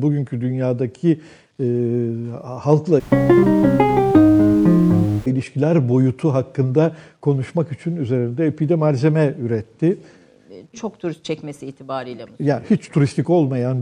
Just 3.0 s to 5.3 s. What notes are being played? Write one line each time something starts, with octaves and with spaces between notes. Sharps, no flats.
C2 C#4
F4
G3
D#4
C3 C#4
G#4
C2
G4
G#2 D#4
G#3
F3
G#2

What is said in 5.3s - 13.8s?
ilişkiler boyutu hakkında konuşmak için üzerinde epey de malzeme üretti. Çok turist çekmesi itibariyle mi? Yani hiç turistik olmayan